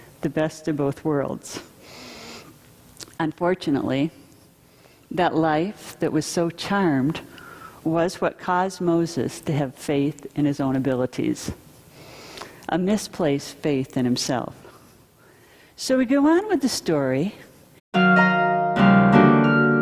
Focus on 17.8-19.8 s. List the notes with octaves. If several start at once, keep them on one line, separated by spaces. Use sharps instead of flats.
D#3 F#3 F5 F6
D#5 F5 A#5
D#2 C#3 F3 G3 F5
D3 E3 A#3 D4 F#4 G4
F6